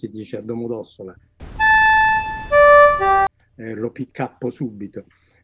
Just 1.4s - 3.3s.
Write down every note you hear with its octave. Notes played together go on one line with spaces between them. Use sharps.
A5
D5
G4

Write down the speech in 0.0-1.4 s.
si dice a Domodossola,